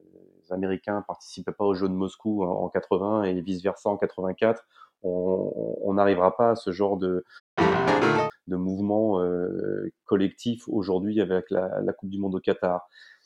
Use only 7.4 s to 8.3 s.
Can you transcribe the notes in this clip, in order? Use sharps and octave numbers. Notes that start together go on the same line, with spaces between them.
A1 F2 E3 G3 A3
A#1 C3
A1 C4 D4 G#4 A#5
A#2 D3 D#3 A3 A#3
A4 D#5